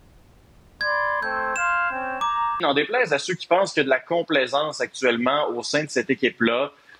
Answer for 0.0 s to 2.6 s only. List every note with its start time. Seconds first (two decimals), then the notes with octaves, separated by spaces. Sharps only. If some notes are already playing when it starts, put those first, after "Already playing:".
0.81 D5 B5 C6 G#6
1.22 A3 C4 C5 G6
1.56 F5 C6 E7
1.91 C4 C#4
2.21 A#5 D6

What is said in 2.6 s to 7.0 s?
N'en déplaise à ceux qui pensent qu'il y a de la complaisance actuellement au sein de cette équipe-là.